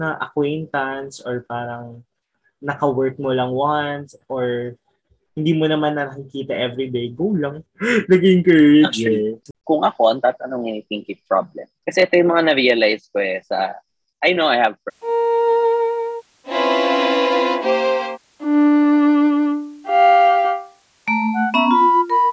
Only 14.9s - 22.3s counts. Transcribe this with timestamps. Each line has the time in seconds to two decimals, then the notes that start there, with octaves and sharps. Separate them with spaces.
15.05 A#4
16.48 C4 C#4 E4 F4 B4
17.60 A#3 G4 C5
18.44 D4
19.88 G4 F5
21.08 A3 A#5
21.34 F#5
21.54 B3 C#4 E5 A#5
21.71 F4 B5
22.10 A#4 B5